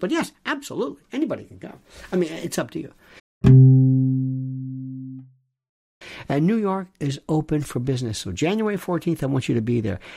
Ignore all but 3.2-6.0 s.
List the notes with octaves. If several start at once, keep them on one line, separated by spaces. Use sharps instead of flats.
C3 C4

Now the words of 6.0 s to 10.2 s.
And New York is open for business. So January 14th, I want you to be there,